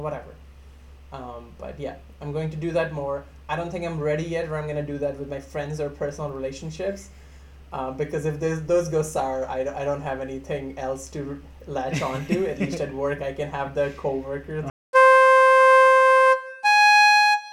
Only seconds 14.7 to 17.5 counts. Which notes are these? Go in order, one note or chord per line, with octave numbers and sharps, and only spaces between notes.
C5
G#5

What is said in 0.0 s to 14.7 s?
whatever. Um, but yeah, I'm going to do that more. I don't think I'm ready yet where I'm going to do that with my friends or personal relationships. Uh, because if those, those go sour, I, I don't have anything else to latch on to. At least at work, I can have the coworker Uh-huh.